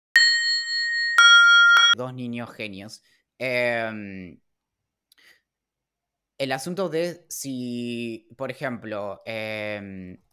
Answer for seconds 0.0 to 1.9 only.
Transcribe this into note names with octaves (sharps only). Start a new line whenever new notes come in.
A#6
F6
F6